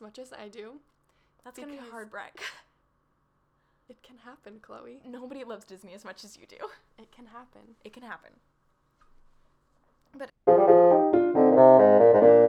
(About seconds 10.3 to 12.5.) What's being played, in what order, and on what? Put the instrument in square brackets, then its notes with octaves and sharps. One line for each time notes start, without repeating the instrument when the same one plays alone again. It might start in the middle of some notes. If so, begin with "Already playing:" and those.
[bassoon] F3 [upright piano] F4 G#4
[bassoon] G3
[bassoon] F3 [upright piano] F4 G#4
[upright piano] D#4 G4
D4 F4
[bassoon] D3 [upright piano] C4 D#4
[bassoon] A#2
C3
G#2
A#2
G#2
[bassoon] A#2 [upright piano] A#3 D4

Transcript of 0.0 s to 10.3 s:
much as I do. that's gonna be hard, Breck. It can happen, Chloe. Nobody loves Disney as much as you do. It can happen. it can happen. But